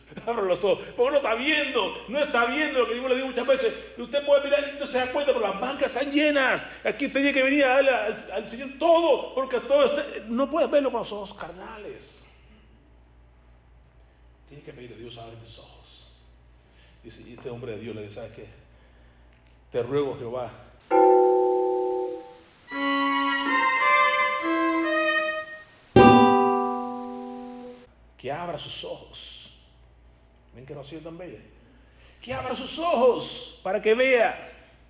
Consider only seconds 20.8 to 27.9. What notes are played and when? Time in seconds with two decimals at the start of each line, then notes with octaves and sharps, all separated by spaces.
20.91 E4 F#4 B4 C5 G5 A5
22.70 C#4 B5
23.46 C5 A#5
23.78 C5 D5
24.40 E4 C5
24.84 D#5
25.96 B3 G4